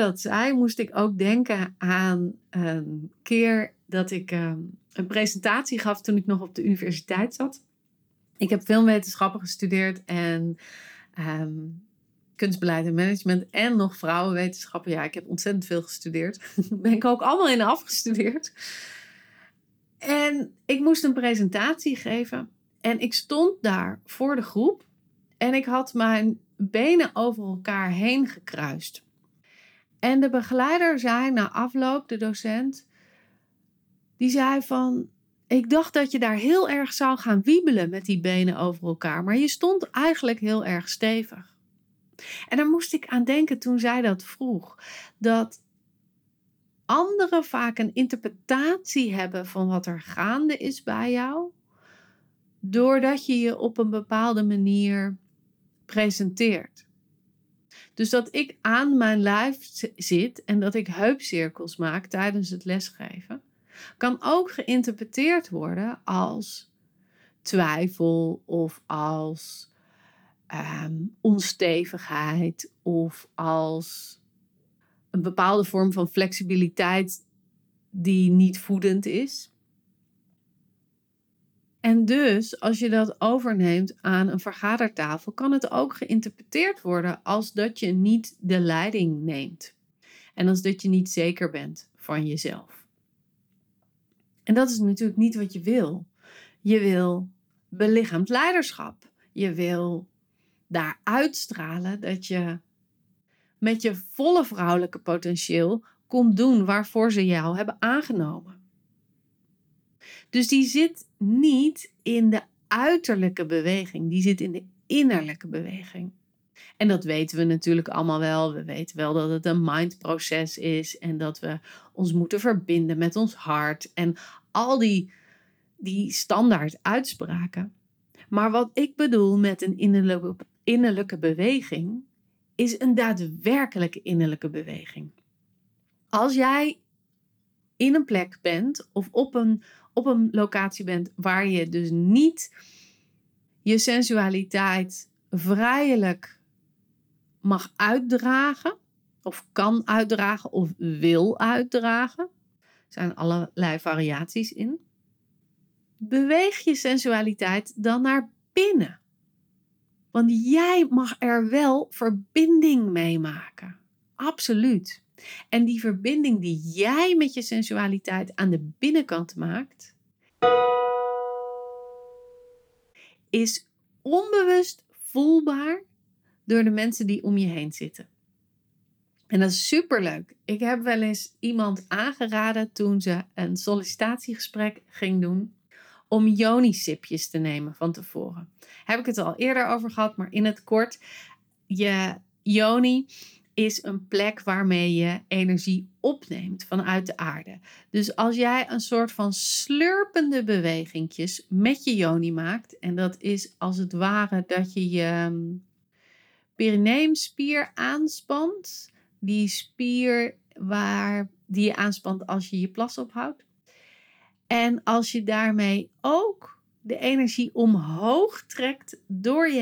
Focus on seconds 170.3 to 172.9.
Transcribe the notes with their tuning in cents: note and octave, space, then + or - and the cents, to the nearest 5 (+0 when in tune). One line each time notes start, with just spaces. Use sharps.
B4 -10 F#5 -20 D#6 +0